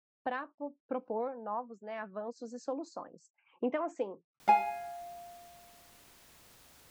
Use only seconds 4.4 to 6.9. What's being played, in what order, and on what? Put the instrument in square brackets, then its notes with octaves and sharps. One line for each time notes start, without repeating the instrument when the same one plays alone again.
[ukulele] F5 G#5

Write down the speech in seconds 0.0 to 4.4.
para propor novos né, avanços e soluções. Então, assim,